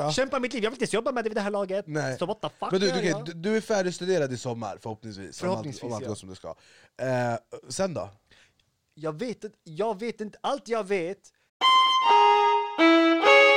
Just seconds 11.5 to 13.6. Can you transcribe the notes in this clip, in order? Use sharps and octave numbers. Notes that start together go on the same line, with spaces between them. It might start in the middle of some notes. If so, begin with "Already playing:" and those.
C6
G#4 A#5
E4
G#4 C#5